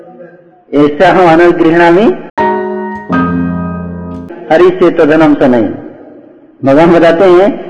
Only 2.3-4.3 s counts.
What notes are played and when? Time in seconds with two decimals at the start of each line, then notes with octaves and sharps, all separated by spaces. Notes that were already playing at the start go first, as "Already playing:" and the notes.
2.38 G#3 F#4 D#5 A#5 A#6
3.09 G#1 F2 D#6 G6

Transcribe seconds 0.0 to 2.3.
ऐसा हम अनुगृहणा में